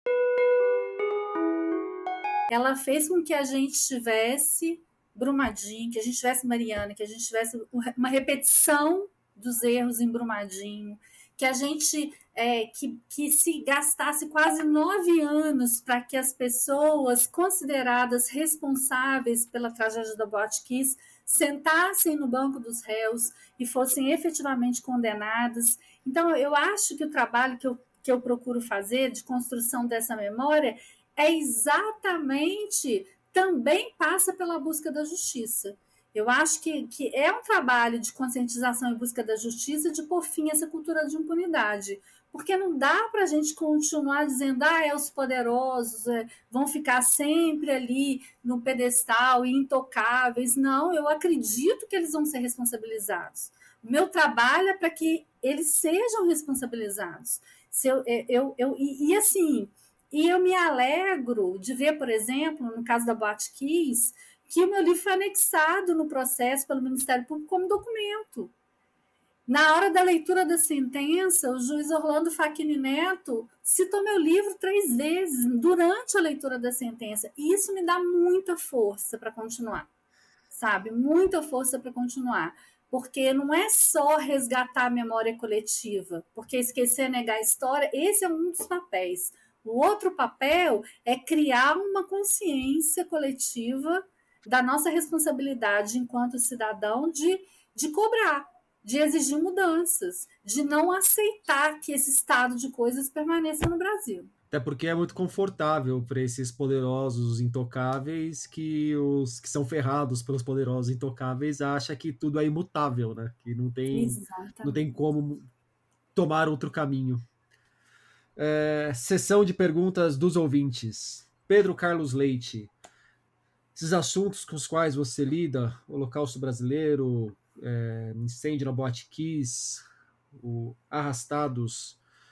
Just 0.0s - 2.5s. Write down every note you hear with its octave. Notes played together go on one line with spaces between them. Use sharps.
B4
B4
G4
G#4
G#4
E4
F#4
F#5
G#5